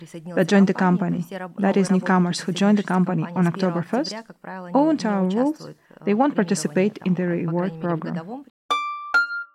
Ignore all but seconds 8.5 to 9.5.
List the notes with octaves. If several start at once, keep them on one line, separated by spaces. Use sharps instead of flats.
D6
F6